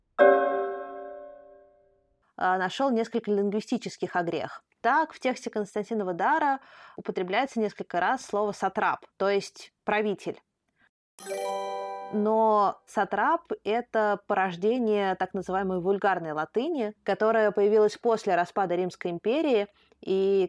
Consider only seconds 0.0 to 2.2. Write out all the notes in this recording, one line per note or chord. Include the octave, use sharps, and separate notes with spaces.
C#4 G4 C#5 D5 F5 E6